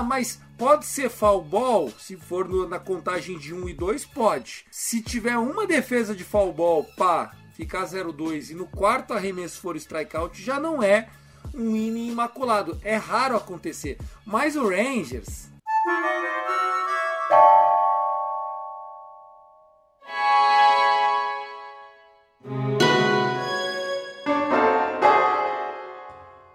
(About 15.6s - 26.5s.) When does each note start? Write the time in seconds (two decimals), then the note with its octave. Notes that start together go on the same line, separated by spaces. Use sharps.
15.65 A5
15.85 E4 F4 C#6
16.02 D#5 F#5 D6
16.20 C5
16.46 F#4 C#6 E6 F6
16.85 E5 C#6 D6 G#6
17.30 D5 D#5 F5 G5 A5 C#6
20.06 G#4 C#5 E5 G#5 B5 C#6
22.45 C3 G#3
22.80 F#4 B4
23.40 C#5 G#6
24.26 D4 C#5
24.51 C4 D#4 F#4 A4 F5 A5
25.02 F#4 G#4 C5 D5 E5 G#5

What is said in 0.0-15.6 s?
mas pode ser foul ball? Se for no, na contagem de 1 e 2, pode. Se tiver uma defesa de foul ball, pá, ficar 0-2 e no quarto arremesso for strikeout, já não é um inning imaculado. É raro acontecer. Mas o Rangers